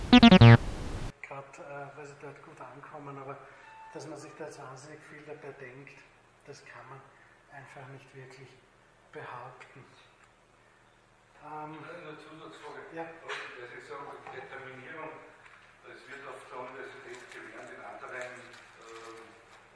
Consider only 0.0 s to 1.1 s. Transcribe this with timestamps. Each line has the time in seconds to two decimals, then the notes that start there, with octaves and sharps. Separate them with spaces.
0.13 B3
0.23 A#3
0.31 F#3
0.41 A#2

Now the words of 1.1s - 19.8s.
äh, weil sie dort gut ankommen. Aber dass man sich da jetzt wahnsinnig viel dabei denkt, das kann man einfach nicht wirklich behaupten. Ähm, eine Zusatzfrage. Ja. Das ist so Determinierung. Es wird auf der Universität gelernt, in anderen äh,